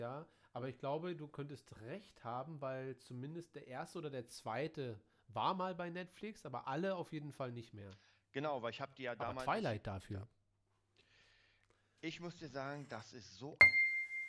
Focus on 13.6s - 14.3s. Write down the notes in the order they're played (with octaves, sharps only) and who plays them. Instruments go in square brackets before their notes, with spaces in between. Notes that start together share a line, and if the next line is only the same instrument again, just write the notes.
[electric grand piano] C7